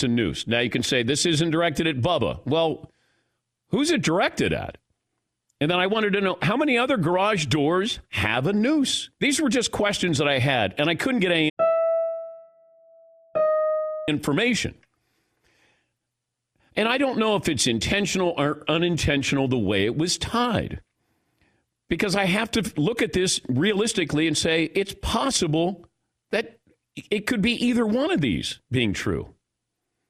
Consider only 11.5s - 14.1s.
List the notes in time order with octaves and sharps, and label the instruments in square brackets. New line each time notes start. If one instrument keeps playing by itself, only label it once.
[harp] E5
D#5